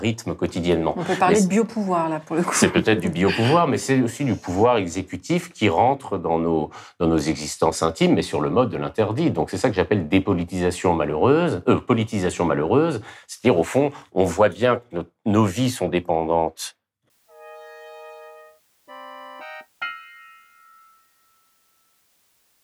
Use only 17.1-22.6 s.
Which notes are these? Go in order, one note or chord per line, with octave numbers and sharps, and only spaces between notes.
A#4 D#5 G#5
C4 D5 B5
D#5 F#5 G5 A#5 E6
E6 F6 A#6 C7 D#7 F#7